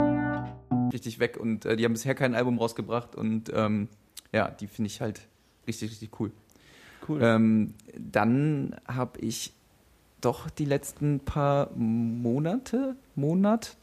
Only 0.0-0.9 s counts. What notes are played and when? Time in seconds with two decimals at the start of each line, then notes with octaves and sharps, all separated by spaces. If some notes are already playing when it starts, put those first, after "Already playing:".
Already playing: C2 B2 D4
0.71 B2